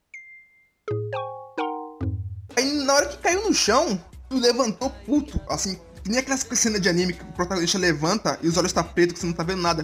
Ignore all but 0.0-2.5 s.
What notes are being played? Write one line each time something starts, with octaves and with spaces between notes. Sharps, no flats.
C7
A2 G#4
C5 G5 G#5 C#6
D#4 A#4 F#5 G5 A#5 C6
F2 G#2